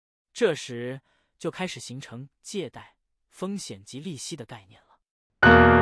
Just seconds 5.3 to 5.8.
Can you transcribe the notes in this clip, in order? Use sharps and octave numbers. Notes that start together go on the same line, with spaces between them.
E2 B2 A#3 F#6